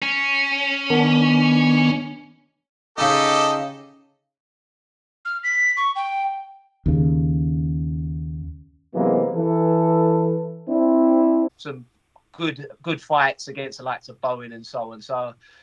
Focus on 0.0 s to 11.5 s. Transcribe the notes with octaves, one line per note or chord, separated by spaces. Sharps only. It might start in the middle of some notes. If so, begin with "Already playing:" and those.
C#4
D#3 B3 D4
C#3 D#4 G4 A4 D#5
F6
B6
C#6
G5
D#2 C#3
C3 E3 F#3 G#3 A#3 B3
E3 A4
C4 D4 E4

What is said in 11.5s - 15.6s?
some good good fights against the likes of Bowen and so on. So.